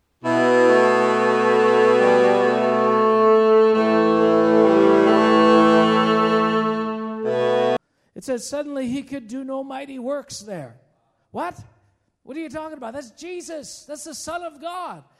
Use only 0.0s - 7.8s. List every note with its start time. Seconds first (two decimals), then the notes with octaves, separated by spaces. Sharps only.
0.23 B2 E4
0.68 A3
1.99 G3
2.43 A3
3.74 A2 E3 A3
4.18 A3
4.62 G3
5.06 A3
7.25 B2 A3